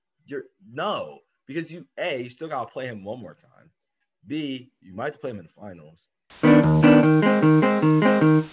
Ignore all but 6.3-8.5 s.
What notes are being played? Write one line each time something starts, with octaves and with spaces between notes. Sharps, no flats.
D#3 B3 D4
D#2
D#3 B3 D4
D#3
G#3 C4
D#3
G#3 C4
D#3
G#3 C4
D#3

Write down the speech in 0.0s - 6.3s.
You're no because you a you still gotta play him one more time. B you might have to play him in the finals,